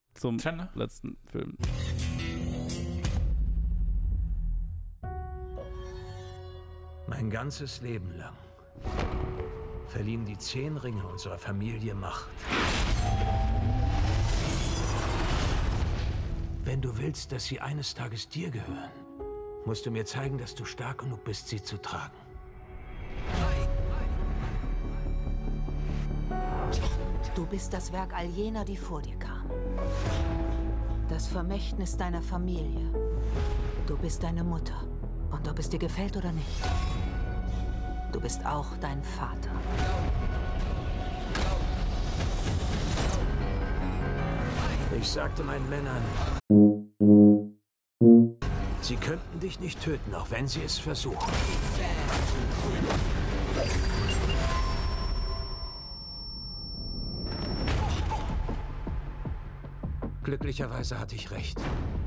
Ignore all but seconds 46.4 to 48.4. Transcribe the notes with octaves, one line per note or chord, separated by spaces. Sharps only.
G#2
G#2
A#2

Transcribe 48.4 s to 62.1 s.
Sie könnten dich nicht töten, auch wenn sie es versuchen. Glücklicherweise hatte ich recht.